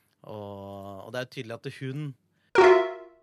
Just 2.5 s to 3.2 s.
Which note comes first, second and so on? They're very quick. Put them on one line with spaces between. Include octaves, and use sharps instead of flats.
A#4 F#4 F4 E5